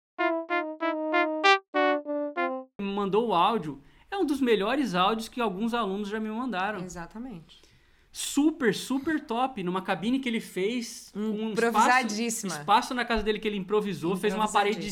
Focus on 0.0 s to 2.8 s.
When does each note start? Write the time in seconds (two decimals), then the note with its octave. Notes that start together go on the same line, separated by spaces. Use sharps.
0.19 E4 F4
0.50 D#4 F4
0.81 D#4 E4
1.13 F4
1.44 G4
1.74 D4 F#4
2.06 D4
2.37 C4 F4